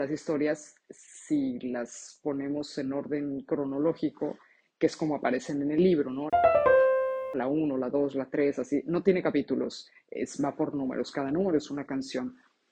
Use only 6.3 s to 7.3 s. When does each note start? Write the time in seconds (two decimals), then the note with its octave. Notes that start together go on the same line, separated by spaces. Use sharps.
6.33 F5
6.44 E5
6.55 D5
6.66 C5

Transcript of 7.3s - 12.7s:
La 1, la 2, la 3, así. No tiene capítulos, es, va por números, cada número es una canción.